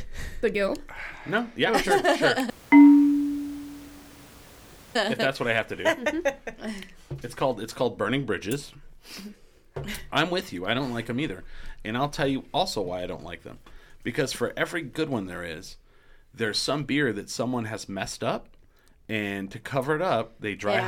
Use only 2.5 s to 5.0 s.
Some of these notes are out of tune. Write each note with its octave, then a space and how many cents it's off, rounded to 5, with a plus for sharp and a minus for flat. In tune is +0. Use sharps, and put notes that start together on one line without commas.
D4 -40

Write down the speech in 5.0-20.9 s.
If that's what I have to do, it's called it's called Burning Bridges. I'm with you. I don't like them either, and I'll tell you also why I don't like them. Because for every good one there is, there's some beer that someone has messed up, and to cover it up, they dry Yeah.